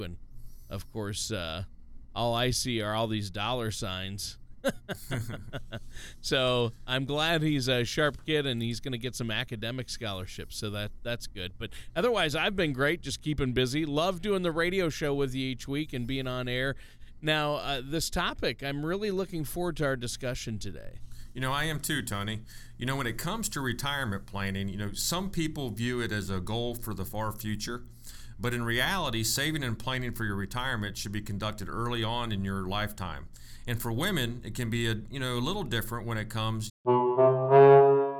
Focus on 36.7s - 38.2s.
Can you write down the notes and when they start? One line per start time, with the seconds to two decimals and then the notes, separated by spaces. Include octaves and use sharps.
36.87 B2
37.17 C3
37.48 C#3